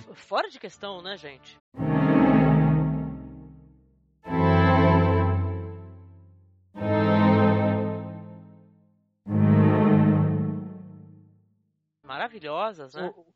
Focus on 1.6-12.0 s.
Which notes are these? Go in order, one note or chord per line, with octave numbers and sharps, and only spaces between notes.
C2 C3 D#3 A3 C#4
F#2 E3 C4 E4 A4
G#2 E3 C4 D#4 A4
G#2 D#3 F#3 A3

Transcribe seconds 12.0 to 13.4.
Maravilhosas, né?